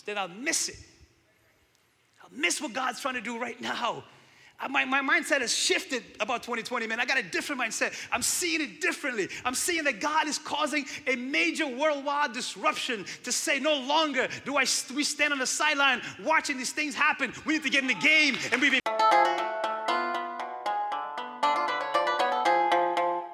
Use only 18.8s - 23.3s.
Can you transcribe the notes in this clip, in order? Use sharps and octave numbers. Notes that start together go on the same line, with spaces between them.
A3
A4
F3 G#4
F#4
A3
A3
B3 F4
B3
B2
G#3
D3
B3
D3 D4
F4
D3 B4
C#5
F3 D5
B4
B3 C#5
A4
F3 G#4
F3
F3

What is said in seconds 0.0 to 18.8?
then I'll miss it. I'll miss what God's trying to do right now. My, my mindset has shifted about 2020, man. I got a different mindset. I'm seeing it differently. I'm seeing that God is causing a major worldwide disruption to say no longer do I we stand on the sideline watching these things happen. We need to get in the game and be